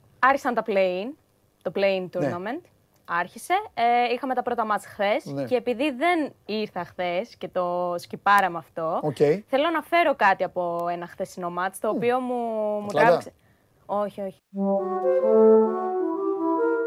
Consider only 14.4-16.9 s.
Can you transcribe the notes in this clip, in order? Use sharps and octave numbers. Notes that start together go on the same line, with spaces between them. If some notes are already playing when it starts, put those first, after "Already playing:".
G3
F#4
C5
A3
F#4
E4
G4
E4
A#4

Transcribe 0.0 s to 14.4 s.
Άρχισαν τα play-in το Playing ναι. Tournament. Άρχισε. Ε, είχαμε τα πρώτα μάτς χθες ναι. και επειδή δεν ήρθα χθες και το σκυπάραμε αυτό, okay. θέλω να φέρω κάτι από ένα χθεσινό μάτς το οποίο μου, μου τράβηξε. Όχι, όχι.